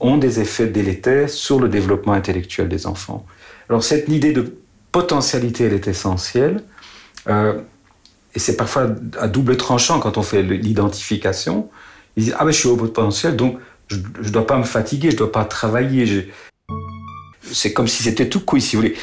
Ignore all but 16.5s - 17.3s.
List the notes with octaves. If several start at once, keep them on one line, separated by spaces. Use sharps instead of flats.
F#2 D3 A3 C#6
C#6
D6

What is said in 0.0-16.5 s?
ont des effets délétères sur le développement intellectuel des enfants. Alors cette idée de potentialité, elle est essentielle, euh, et c'est parfois à double tranchant quand on fait l'identification. Ils disent, ah ben je suis au potentiel, donc je ne dois pas me fatiguer, je ne dois pas travailler.